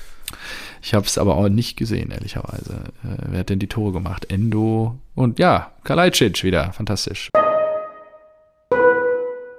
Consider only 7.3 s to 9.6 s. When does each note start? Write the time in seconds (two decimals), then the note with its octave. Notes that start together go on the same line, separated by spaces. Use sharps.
7.35 D#5
8.72 B4